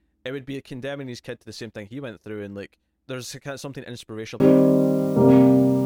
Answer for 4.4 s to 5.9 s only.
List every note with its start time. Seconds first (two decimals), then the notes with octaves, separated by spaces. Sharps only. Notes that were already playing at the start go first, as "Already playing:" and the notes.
Already playing: D#3 G3 C4
5.16 C3 G3 A#3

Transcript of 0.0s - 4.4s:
it would be condemning his kid to the same thing he went through, and like there's kind of something inspirational.